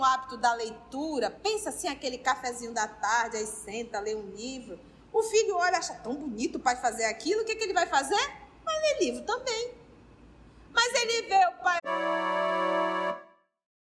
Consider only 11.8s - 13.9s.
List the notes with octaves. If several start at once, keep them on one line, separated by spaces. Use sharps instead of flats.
F#3 E4 C#5 D5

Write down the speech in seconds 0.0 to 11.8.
hábito da leitura, pensa assim, aquele cafezinho da tarde, aí senta, lê um livro. O filho olha, acha tão bonito o pai fazer aquilo, o que, que ele vai fazer? Vai ler livro também. Mas ele vê o pai